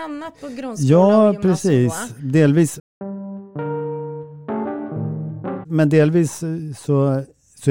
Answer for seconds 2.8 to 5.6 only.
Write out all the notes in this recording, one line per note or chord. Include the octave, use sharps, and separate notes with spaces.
G3
D3 A#4
A3 C#4 F#4 G#4 A4
D4 G4
A2 D#3
F#3 C4 C#4 G4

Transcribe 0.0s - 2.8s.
annat på grundskolan Ja, och precis. Delvis,